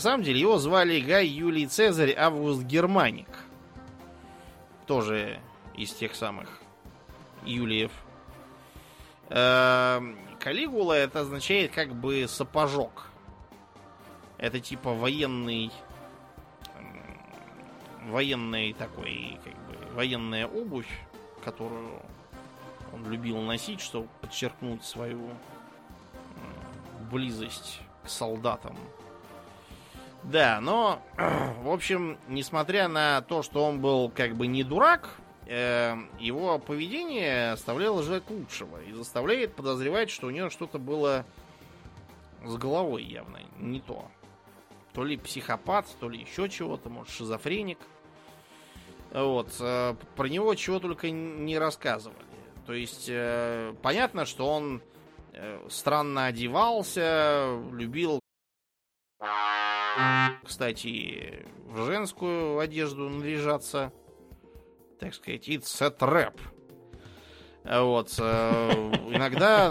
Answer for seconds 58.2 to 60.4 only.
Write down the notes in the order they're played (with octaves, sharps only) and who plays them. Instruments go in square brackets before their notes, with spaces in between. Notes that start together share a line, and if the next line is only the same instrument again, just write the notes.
[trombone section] G#2
[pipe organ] C3 C4